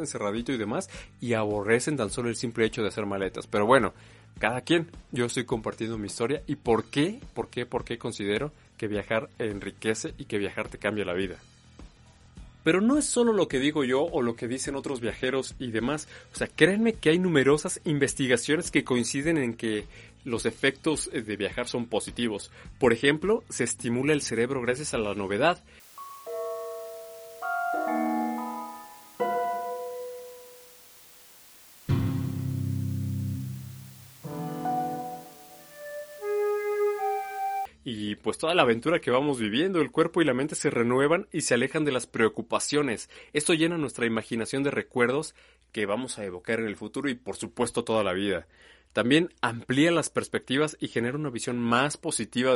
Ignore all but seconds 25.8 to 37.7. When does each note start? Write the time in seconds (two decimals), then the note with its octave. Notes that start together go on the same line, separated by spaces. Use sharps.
25.98 C#6
26.27 A#4 E5
27.42 F5 F#5 C#6 D#6 F6
27.74 D#4 F#4 B4 D#5 E5
27.87 A#3 F#5 G#5 A6 C7 C#7
28.38 A5 B5 D#6
29.20 B4 F5
31.89 G2 C3 E3 F3
34.24 D3 E3 B3
34.65 F#5
35.48 D5
36.18 G#4
36.96 G5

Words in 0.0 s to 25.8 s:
encerradito y demás, y aborrecen tan solo el simple hecho de hacer maletas. Pero bueno, cada quien. Yo estoy compartiendo mi historia y por qué, por qué, por qué considero que viajar enriquece y que viajar te cambia la vida. Pero no es solo lo que digo yo o lo que dicen otros viajeros y demás. O sea, créanme que hay numerosas investigaciones que coinciden en que los efectos eh, de viajar son positivos. Por ejemplo, se estimula el cerebro gracias a la novedad